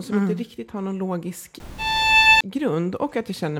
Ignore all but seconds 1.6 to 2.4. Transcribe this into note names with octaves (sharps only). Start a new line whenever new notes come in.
A5